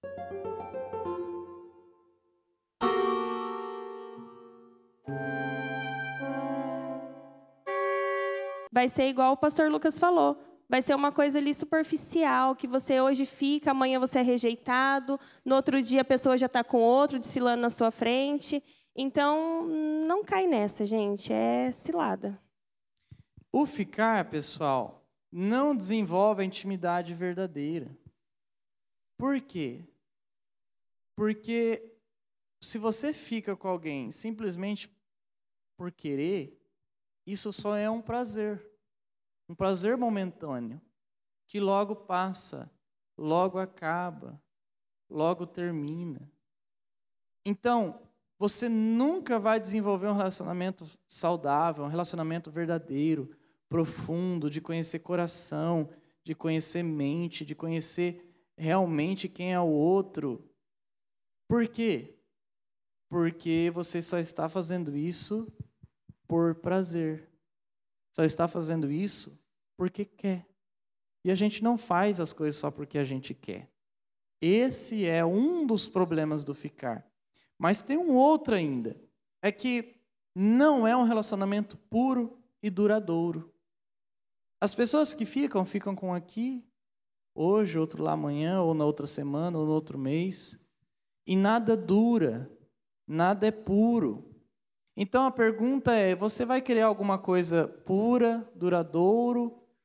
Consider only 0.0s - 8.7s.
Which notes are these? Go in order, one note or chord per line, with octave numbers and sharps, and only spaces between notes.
C#5
F5
G4
A4
G5
C5
A4
F4
A#3 F#4 G4 A4 A#4
C#3 A3 C4 G5
C4 C#4 E4
G4 C#5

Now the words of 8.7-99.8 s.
Vai ser igual o pastor Lucas falou. Vai ser uma coisa ali superficial, que você hoje fica, amanhã você é rejeitado, no outro dia a pessoa já está com outro desfilando na sua frente. Então, não cai nessa, gente. É cilada. O ficar, pessoal, não desenvolve a intimidade verdadeira. Por quê? Porque se você fica com alguém simplesmente por querer, isso só é um prazer. Um prazer momentâneo, que logo passa, logo acaba, logo termina. Então, você nunca vai desenvolver um relacionamento saudável, um relacionamento verdadeiro, profundo, de conhecer coração, de conhecer mente, de conhecer realmente quem é o outro. Por quê? Porque você só está fazendo isso por prazer. Só está fazendo isso porque quer. E a gente não faz as coisas só porque a gente quer. Esse é um dos problemas do ficar. Mas tem um outro ainda. É que não é um relacionamento puro e duradouro. As pessoas que ficam, ficam com aqui, hoje, outro lá amanhã, ou na outra semana, ou no outro mês. E nada dura, nada é puro. Então a pergunta é: você vai querer alguma coisa pura, duradouro,